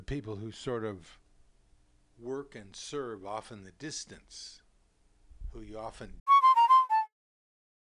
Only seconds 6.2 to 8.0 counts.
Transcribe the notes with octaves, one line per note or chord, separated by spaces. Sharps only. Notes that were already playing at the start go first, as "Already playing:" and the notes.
C#6
C6
A#5
C6
A5